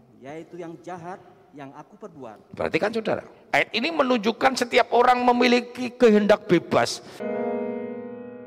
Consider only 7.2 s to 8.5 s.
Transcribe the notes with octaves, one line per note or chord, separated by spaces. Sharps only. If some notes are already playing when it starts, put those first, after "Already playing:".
Already playing: G#3 A#3 B3
A#3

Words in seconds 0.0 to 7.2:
yaitu yang jahat yang aku perbuat. Berarti kan saudara, ayat ini menunjukkan setiap orang memiliki kehendak bebas